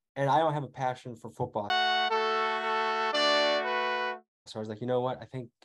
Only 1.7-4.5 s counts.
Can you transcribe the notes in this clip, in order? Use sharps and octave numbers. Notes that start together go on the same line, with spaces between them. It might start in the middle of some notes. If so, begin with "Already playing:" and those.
Already playing: A3 F#4 F#5
A3 F#4 A4
A4
A3 D4 F#4 D5
B4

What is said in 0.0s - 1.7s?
and I don't have a passion for football.